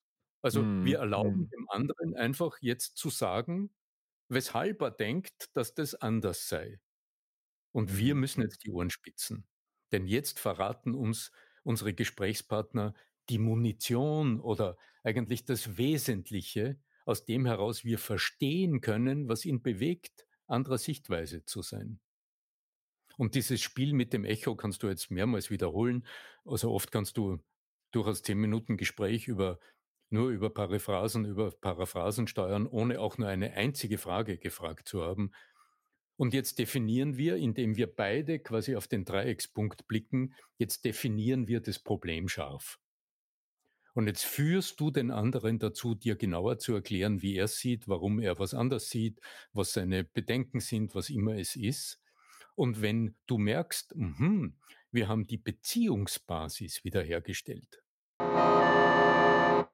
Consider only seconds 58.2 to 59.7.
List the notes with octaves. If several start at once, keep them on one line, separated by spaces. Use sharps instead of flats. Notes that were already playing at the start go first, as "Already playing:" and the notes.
Already playing: E2 C#3 F3
D#5
D5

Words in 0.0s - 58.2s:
Also mhm. wir erlauben mhm. dem anderen einfach jetzt zu sagen, weshalb er denkt, dass das anders sei. Und wir mhm. müssen jetzt die Ohren spitzen. Denn jetzt verraten uns unsere Gesprächspartner die Munition oder eigentlich das Wesentliche, aus dem heraus wir verstehen können, was ihn bewegt, anderer Sichtweise zu sein. Und dieses Spiel mit dem Echo kannst du jetzt mehrmals wiederholen. Also oft kannst du durchaus zehn Minuten Gespräch über nur über Paraphrasen, über Paraphrasen steuern, ohne auch nur eine einzige Frage gefragt zu haben. Und jetzt definieren wir, indem wir beide quasi auf den Dreieckspunkt blicken, jetzt definieren wir das Problem scharf. Und jetzt führst du den anderen dazu, dir genauer zu erklären, wie er sieht, warum er was anders sieht, was seine Bedenken sind, was immer es ist. Und wenn du merkst, mh, wir haben die Beziehungsbasis wiederhergestellt,